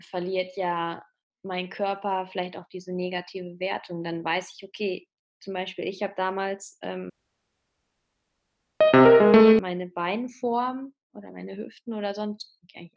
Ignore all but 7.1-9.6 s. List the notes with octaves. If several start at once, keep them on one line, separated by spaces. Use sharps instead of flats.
D#5
C3
A#4
G#3
A3